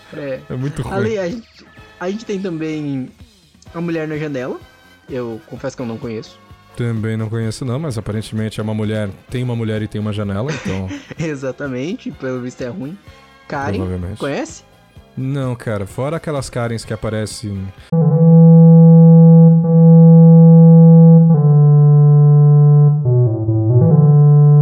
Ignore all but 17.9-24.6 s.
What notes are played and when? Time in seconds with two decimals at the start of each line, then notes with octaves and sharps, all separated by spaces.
17.92 E3
18.02 D3
18.11 E3
19.64 E3
21.29 E3
21.34 D3
23.05 B2
23.27 A2
23.48 A2
23.70 B2
23.81 E3
23.91 D3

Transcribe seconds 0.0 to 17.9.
É. É muito ruim. Ali, a gente, a gente tem também A Mulher na Janela. Eu confesso que eu não conheço. Também não conheço não, mas aparentemente é uma mulher, tem uma mulher e tem uma janela, então Exatamente, pelo visto é ruim. Karen, conhece? Não, cara, fora aquelas Karens que aparecem